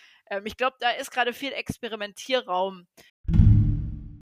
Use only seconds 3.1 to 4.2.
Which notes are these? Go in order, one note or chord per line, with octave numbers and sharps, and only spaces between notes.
E3
G#2
A2
D3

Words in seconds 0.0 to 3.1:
Ähm, ich glaube, da ist gerade viel Experimentierraum.